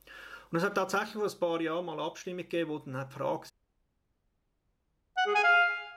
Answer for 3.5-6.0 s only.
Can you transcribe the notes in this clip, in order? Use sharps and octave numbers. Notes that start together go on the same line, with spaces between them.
F#5
G#4
G#5
F5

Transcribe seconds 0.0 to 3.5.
Und es hat tatsächlich vor ein paar Jahren mal Abstimmung gegeben, wo dann die Frage